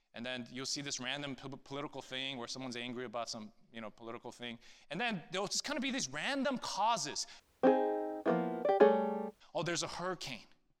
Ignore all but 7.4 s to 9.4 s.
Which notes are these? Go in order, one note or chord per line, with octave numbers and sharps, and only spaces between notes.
C4 D#4 G#4
F3 G3 A#3 B3 E4
G4 D5
G3 A3 G#4 C#5